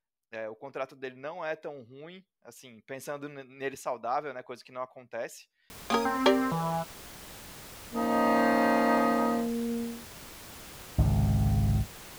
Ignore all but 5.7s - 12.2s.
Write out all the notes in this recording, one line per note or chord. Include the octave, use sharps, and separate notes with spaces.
A#3 C#4 A#4 D#6
C4
G4 A#4 D5
E3
F3 A#3 C#4 D#4
G#1 C#2 C3